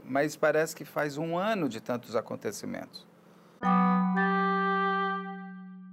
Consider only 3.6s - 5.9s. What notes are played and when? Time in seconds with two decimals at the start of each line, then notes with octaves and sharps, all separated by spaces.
3.63 F#3 B3 G5 D6
4.17 G4 A6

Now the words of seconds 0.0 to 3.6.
mas parece que faz um ano de tantos acontecimentos.